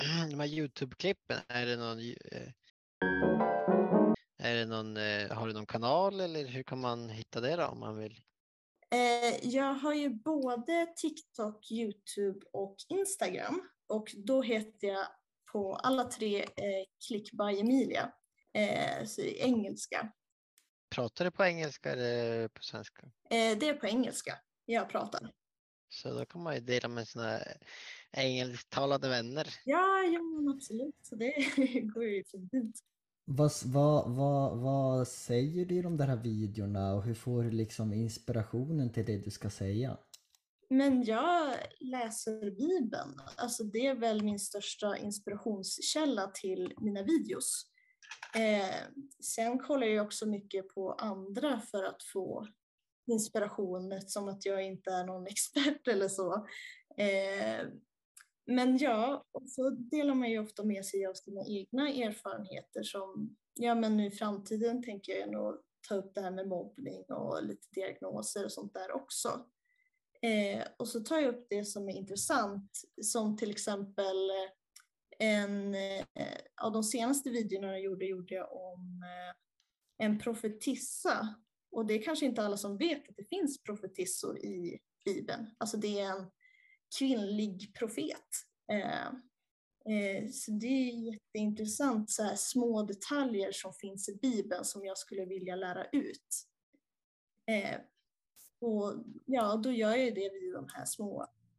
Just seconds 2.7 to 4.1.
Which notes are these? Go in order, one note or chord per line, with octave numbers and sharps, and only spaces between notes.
D2 F#3 C#4 A#4 G6 G#6
D#3 F#3 A3 B4
A4 C5 D5 F5 G5 B5
F#3 G#3 F4 F#4 B4
F3 F#3 G#3 A3 D#4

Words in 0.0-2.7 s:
de här Youtube-klippen, är det någon, eh,